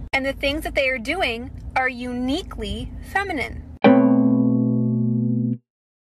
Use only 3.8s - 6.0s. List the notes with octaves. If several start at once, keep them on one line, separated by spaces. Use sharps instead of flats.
B2 A3 C4 B4 C#5 G5